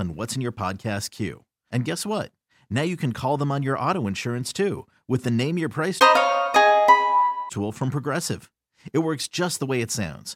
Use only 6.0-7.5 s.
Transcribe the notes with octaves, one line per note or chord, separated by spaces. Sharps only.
C5 D#5 A#5 B5
C#5 F5
G#4 D#5
B5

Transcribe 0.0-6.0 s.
on what's in your podcast queue. And guess what? Now you can call them on your auto insurance too with the Name Your Price